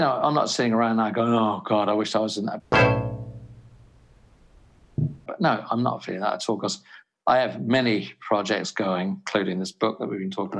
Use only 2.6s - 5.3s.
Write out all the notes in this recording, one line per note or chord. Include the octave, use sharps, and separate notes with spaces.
B1 A2 C#4 E4 C5